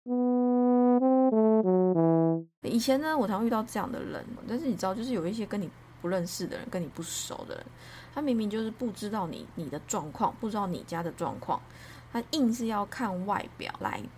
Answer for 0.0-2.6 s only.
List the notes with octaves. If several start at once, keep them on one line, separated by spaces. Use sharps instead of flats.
B3
C4
A3
F#3
E3